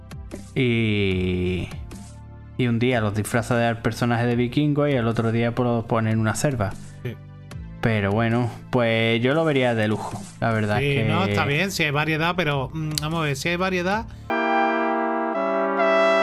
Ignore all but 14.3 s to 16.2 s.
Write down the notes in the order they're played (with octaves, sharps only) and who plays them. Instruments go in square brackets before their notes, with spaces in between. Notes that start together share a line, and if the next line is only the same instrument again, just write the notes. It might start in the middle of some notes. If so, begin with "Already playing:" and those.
Already playing: [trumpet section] A#3 E4 G4 G5
G3 C#4 E4 G4 E5
E5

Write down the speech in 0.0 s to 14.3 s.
Y. Y un día los disfrazas de personaje de vikingo y el otro día los ponen una cerva. Sí. Pero bueno, pues yo lo vería de lujo, la verdad. Sí, que... no, está bien, si hay variedad, pero mm, vamos a ver, si hay variedad,